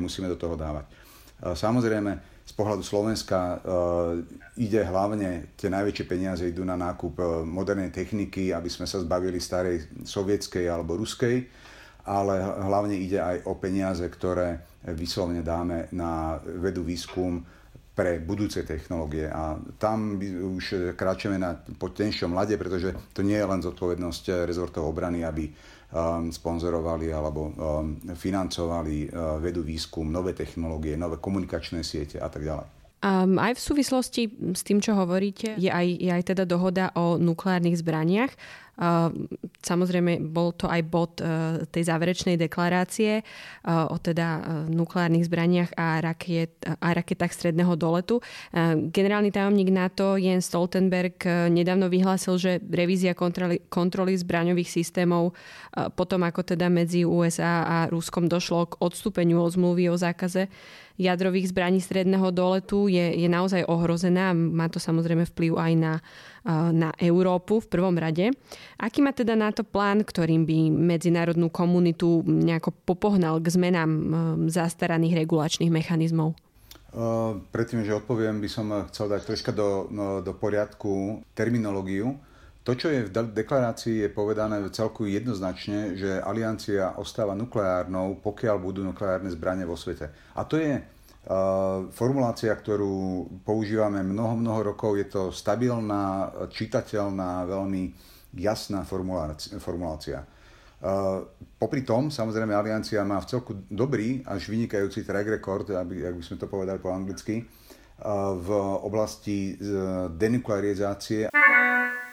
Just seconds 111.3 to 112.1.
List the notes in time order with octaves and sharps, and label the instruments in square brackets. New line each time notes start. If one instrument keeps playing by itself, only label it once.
[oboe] D4
C#5
B3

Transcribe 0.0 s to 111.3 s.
musíme do toho dávať. Samozrejme, z pohľadu Slovenska ide hlavne, tie najväčšie peniaze idú na nákup modernej techniky, aby sme sa zbavili starej sovietskej alebo ruskej ale hlavne ide aj o peniaze, ktoré vyslovene dáme na vedu výskum pre budúce technológie. A tam už kráčame na tenšom lade, pretože to nie je len zodpovednosť rezortov obrany, aby um, sponzorovali alebo um, financovali uh, vedu výskum, nové technológie, nové komunikačné siete a tak ďalej. Um, aj v súvislosti s tým, čo hovoríte, je aj, je aj teda dohoda o nukleárnych zbraniach. Samozrejme, bol to aj bod e, tej záverečnej deklarácie e, o teda e, nukleárnych zbraniach a, raket, a raketách stredného doletu. Generálny tajomník NATO Jens Stoltenberg nedávno vyhlásil, že revízia kontroly, kontroly zbraňových systémov potom, ako teda medzi USA a Ruskom došlo k odstúpeniu od zmluvy o zákaze jadrových zbraní stredného doletu je, je naozaj ohrozená. Má to samozrejme vplyv aj na, na Európu v prvom rade. Aký má teda na to plán, ktorým by medzinárodnú komunitu nejako popohnal k zmenám zastaraných regulačných mechanizmov? Predtým, že odpoviem, by som chcel dať troška do, no, do poriadku terminológiu. To, čo je v deklarácii, je povedané celku jednoznačne, že aliancia ostáva nukleárnou, pokiaľ budú nukleárne zbranie vo svete. A to je formulácia, ktorú používame mnoho, mnoho rokov. Je to stabilná, čitateľná, veľmi jasná formulácia. Uh, popri tom, samozrejme, Aliancia má v celku dobrý až vynikajúci track record, aby, aby sme to povedali po anglicky, v oblasti denuklearizácie